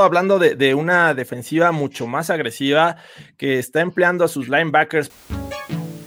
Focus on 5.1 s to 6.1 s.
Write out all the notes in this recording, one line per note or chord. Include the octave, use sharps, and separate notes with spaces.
D2 G2 C#4
C#5 D5 G#5 C#6
A2 D3 E3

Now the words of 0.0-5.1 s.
hablando de, una defensiva mucho más agresiva que está empleando a sus linebackers